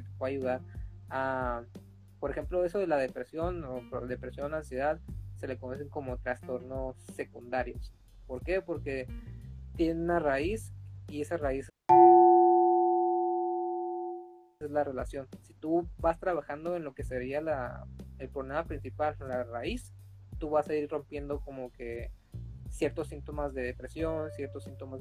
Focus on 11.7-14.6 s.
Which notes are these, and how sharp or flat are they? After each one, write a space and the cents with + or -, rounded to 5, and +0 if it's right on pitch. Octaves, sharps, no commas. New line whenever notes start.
F4 +0 F#5 +0 A5 +0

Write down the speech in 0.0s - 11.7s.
te puede ayudar a, por ejemplo, eso de la depresión o depresión, ansiedad, se le conocen como trastornos secundarios. ¿Por qué? Porque tiene una raíz y esa raíz